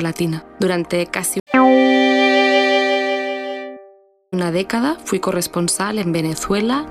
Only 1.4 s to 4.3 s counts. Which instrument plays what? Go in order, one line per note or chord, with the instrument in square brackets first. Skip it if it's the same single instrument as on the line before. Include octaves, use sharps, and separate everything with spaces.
[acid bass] C4 [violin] G4 D5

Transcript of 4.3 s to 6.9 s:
una década fui corresponsal en Venezuela,